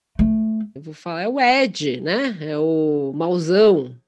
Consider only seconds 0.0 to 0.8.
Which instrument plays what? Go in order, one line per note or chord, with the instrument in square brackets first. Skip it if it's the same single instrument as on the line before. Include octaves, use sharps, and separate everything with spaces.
[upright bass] A3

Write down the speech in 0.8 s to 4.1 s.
Eu vou falar, é o Ed, né? É o mauzão,